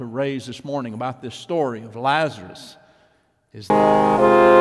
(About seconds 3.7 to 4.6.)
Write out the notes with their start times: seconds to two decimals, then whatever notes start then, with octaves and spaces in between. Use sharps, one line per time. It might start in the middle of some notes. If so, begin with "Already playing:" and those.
Already playing: C3 D#3 G#3
4.18 C3 G#3 F4 C5